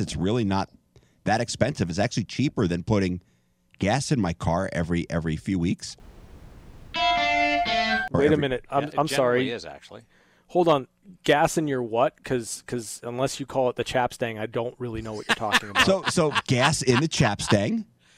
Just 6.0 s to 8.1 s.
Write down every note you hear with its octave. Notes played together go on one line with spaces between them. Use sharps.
E4 F5
D4
A3
F#5 G6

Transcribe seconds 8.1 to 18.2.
or Wait a minute. I'm, Yeah, I'm generally sorry. is actually. Hold on. Gas in your what? Because because unless you call it the chapstang, I don't really know what you're talking about. So so gas in the chapstang.